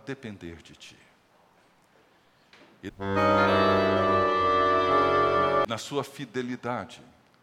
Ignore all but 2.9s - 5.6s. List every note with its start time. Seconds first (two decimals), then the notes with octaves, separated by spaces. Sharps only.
3.00 G2
3.15 C#4 D#4
3.38 F4
3.46 F#2 D4 E4
3.94 F#2 D4 E4
4.42 F#2
4.89 C#3
5.37 F#3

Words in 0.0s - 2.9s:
depender de Ti. E